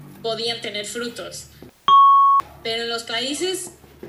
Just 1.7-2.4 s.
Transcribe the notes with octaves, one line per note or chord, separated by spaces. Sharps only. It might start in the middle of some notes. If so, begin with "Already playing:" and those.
C#6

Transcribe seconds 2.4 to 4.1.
Pero en los países